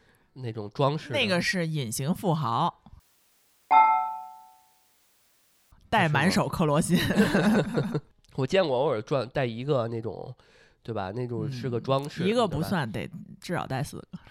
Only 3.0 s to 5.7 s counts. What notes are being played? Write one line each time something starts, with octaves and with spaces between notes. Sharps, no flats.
F#5 A5 E6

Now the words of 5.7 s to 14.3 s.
戴满手克罗心。我见过偶尔转戴一个那种，对吧？那种是个装饰，一个不算，得至少戴四个，